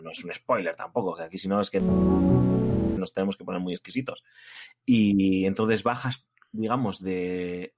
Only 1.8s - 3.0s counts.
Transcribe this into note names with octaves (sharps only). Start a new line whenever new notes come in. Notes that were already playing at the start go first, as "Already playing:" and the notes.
Already playing: F#3 A3
E2
C#4
B2
A3
E2 G3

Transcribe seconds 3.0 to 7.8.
nos tenemos que poner muy exquisitos. Y entonces bajas, digamos, de,